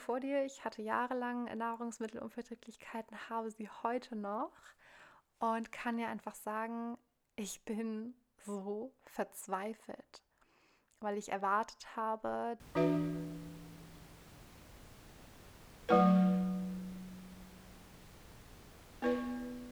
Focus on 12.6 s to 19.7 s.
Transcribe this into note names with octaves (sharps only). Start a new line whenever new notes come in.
E3 D4 F#4 B4 E5
F#3 A3 E4 B4
B3 E4 B4 D5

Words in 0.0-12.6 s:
vor dir. Ich hatte jahrelang Nahrungsmittelunverträglichkeiten, habe sie heute noch und kann dir einfach sagen, ich bin so verzweifelt, weil ich erwartet habe,